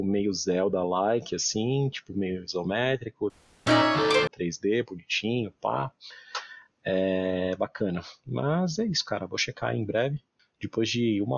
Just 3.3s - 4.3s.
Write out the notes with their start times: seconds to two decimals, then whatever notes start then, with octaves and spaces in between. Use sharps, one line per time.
3.67 A#2 C#4 D#4 D5 E5
3.81 C#5
3.95 D#2 A4
4.11 C5 D6